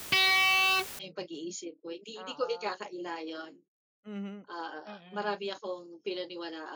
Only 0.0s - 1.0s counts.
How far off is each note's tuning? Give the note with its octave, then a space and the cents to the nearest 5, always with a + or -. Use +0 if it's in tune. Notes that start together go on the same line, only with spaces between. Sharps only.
F#4 +45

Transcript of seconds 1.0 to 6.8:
yung pag-iisip ko. Hindi, hindi ko Oo. ikakaila yun. Mhm. Ah, Mm-mm. marami akong pinaniwala